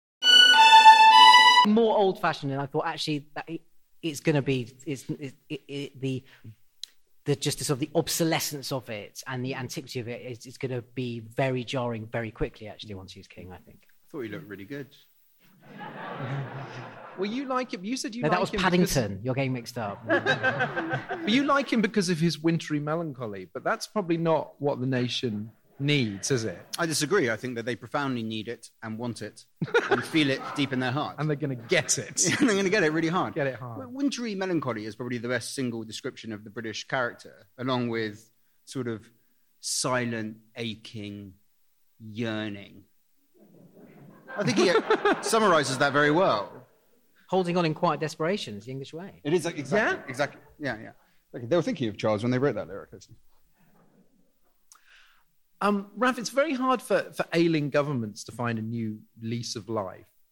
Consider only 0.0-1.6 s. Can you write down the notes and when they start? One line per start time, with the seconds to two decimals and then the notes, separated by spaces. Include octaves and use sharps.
0.24 F#6
0.59 A5
1.14 B5